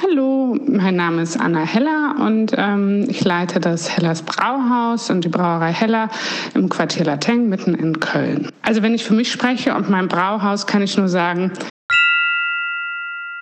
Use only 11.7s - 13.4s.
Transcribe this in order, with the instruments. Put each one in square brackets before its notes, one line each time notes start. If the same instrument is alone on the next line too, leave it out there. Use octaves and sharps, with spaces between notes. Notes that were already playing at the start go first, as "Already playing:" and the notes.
[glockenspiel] F6 B6 E7 F7